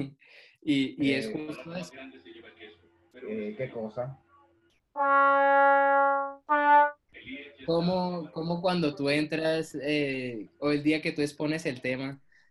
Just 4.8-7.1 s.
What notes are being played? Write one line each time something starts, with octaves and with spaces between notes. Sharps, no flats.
C#4
D4